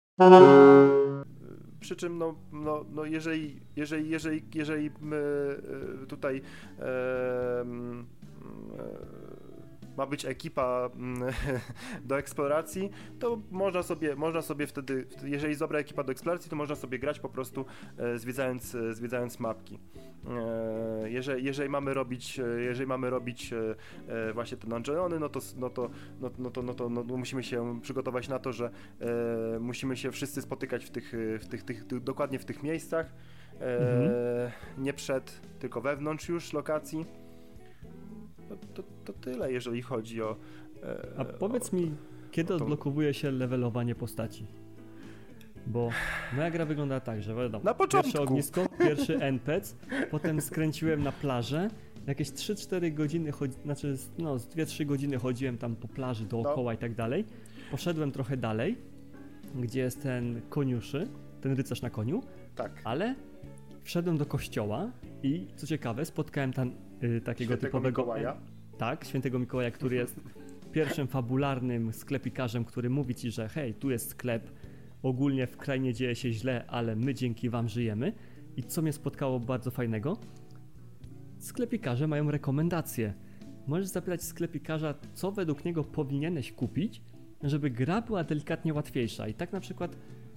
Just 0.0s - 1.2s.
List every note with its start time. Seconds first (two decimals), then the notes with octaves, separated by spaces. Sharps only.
0.20 F#3
0.30 F#3
0.40 C#3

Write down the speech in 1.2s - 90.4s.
przy czym, no, no, no jeżeli, jeżeli, jeżeli, jeżeli my e, tutaj e, e, ma być ekipa mm, do eksploracji, to można sobie, można sobie wtedy, jeżeli jest dobra ekipa do eksploracji, to można sobie grać po prostu e, zwiedzając, e, zwiedzając mapki. E, jeżeli, jeżeli mamy robić, jeżeli mamy robić właśnie te dungeony, no to, no to, no, no to, no to no, musimy się przygotować na to, że musimy się wszyscy spotykać w tych, w tych, tych, tych dokładnie w tych miejscach. Mhm. Nie przed, tylko wewnątrz już lokacji to, to tyle, jeżeli chodzi o. E, A powiedz o, mi, kiedy to... odblokowuje się levelowanie postaci? Bo moja gra wygląda tak, że wiadomo, na początku. pierwsze ognisko, pierwszy NPC, potem skręciłem na plażę, jakieś 3-4 godziny, chodzi, znaczy no, z 2-3 godziny chodziłem tam po plaży dookoła no. i tak dalej. Poszedłem trochę dalej, gdzie jest ten koniuszy, ten rycerz na koniu. Tak. Ale wszedłem do kościoła i co ciekawe, spotkałem tam y, takiego Świętego typowego. Mikołaja. Tak, świętego Mikołaja, który jest pierwszym fabularnym sklepikarzem, który mówi ci, że hej, tu jest sklep, ogólnie w krainie dzieje się źle, ale my dzięki wam żyjemy. I co mnie spotkało bardzo fajnego? Sklepikarze mają rekomendacje. Możesz zapytać sklepikarza, co według niego powinieneś kupić, żeby gra była delikatnie łatwiejsza. I tak na przykład